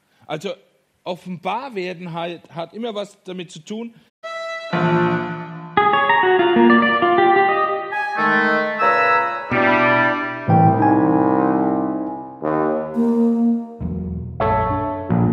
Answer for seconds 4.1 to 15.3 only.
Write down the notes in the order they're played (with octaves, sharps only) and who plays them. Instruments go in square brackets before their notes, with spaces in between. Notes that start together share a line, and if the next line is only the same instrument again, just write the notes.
[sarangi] E5
[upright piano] A#1 [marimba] E3 [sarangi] D4
[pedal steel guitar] G#4
C#5
A#5
F#4
F4
A#3
D5
D5
F4
G4
G4
D#5
[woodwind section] G#5
D#3 G#3 A3
A#2 C#3 B4 G#5 A#5 E6
[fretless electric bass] B2 [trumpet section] G3 [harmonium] D4 E4
[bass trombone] C2 [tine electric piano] A2 E3 G5
[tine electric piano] D#4 G#5
[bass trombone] D#2
[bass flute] A#3
[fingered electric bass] E1 E2 F#3
[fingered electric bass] A#1 F#2 [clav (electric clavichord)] A4 C#5 E5
[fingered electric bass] D4
[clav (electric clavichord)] A#1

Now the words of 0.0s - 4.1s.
Also offenbar werden halt, hat immer was damit zu tun,